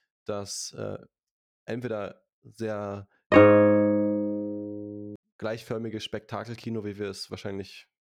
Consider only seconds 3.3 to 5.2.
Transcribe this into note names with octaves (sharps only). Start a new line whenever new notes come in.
G#2 C#5 D#5